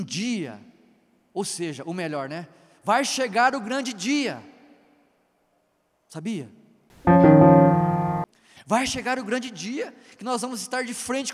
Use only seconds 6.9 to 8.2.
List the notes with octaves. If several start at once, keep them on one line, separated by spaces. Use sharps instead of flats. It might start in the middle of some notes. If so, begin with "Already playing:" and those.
F3 C#4
D#3
F3